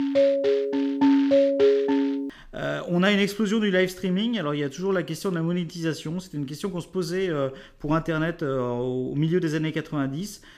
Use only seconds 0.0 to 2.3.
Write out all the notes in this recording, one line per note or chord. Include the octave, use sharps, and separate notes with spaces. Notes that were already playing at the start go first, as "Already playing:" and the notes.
Already playing: C#4
C#5
G#4
C#4
C#4
C#5
G#4
C#4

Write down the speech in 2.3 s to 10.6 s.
Euh, on a une explosion du live streaming. Alors il y a toujours la question de la monétisation. C'était une question qu'on se posait pour Internet au milieu des années 90.